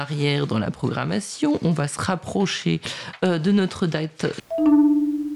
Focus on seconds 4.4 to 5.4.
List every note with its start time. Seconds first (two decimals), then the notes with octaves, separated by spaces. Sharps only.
4.51 E5
4.58 D#4
4.66 D4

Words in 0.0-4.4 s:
arrière dans la programmation, on va se rapprocher euh, de notre date